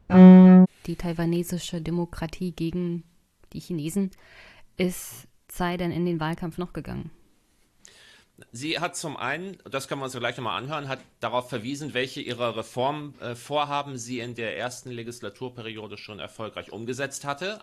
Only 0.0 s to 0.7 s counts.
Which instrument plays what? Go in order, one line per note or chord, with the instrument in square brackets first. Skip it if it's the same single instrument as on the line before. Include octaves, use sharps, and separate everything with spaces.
[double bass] F#3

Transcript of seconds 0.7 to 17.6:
die taiwanesische Demokratie gegen die Chinesen, ist Tsai denn in den Wahlkampf noch gegangen? Sie hat zum einen, das können wir uns gleich nochmal anhören, hat darauf verwiesen, welche ihrer Reformvorhaben sie in der ersten Legislaturperiode schon erfolgreich umgesetzt hatte.